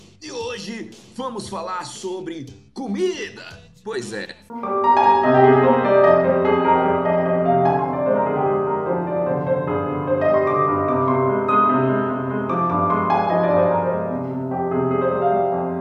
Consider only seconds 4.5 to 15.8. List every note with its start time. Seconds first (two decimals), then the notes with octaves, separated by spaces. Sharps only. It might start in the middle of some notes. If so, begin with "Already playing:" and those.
Already playing: A#3
4.63 G3 D6
4.84 G3 A#5
4.97 G#5
5.03 G3 A#5
5.23 C3 D#5
5.34 G4
5.43 C3 G#4
5.54 G#4
5.63 A#3 C5
5.84 G3 D5
6.04 F2 D#5
6.24 G3 C5
6.45 F2 G#4
6.64 F2 A#4
6.75 G4
6.85 G3 G#4
7.05 F2 D#5
7.25 F2 D#5
7.45 C3 F5
7.65 D3 G#5
7.79 C6
7.86 C4
7.93 D5
8.06 G#3 C5
8.16 A#4
8.26 D3 G#4
8.36 G4
8.46 G#3 G#4
8.66 G#3 A#4
8.86 F3 C5
9.06 F3 D5
9.26 D3 C5
9.46 D3 C5
9.67 G2 G#4
9.87 D3
10.07 G2 C5
10.21 D#5
10.28 G3
10.34 C6
10.47 D3 D6
10.68 G2
10.88 C3 D6
11.08 C3 C6
11.28 G#3
11.48 G#3 D#6
11.69 C3
11.88 G#3
12.09 C3
12.30 G#3
12.49 F3 D6
12.70 G2 D6
12.90 G#3 C6
13.10 G#3 G#5
13.30 F3 D#5
13.43 D5
13.49 G2
13.56 C5
13.70 G2 A#4
13.83 C5
13.90 G#3
14.10 C3
14.30 C3
14.51 F2 G4
14.71 C3 G#4
14.91 G3 G#4
15.01 C5
15.11 G3 G#4
15.22 F5
15.31 G3
15.51 F2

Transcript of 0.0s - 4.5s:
E hoje vamos falar sobre comida. Pois é,